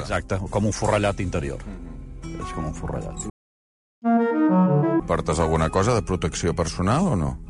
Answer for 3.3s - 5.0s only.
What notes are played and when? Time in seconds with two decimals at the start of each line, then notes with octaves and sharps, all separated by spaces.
4.04 A#3
4.19 A#4
4.32 D#4
4.49 F#3
4.67 D3
4.82 E4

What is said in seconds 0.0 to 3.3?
exacte, com un forrellat interior. És com un forrellat.